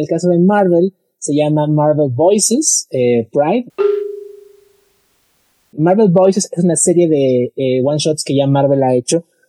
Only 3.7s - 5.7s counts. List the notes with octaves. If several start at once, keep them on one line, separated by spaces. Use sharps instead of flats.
G4 G#4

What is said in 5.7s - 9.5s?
Marvel Voices es una serie de one shots que ya Marvel ha hecho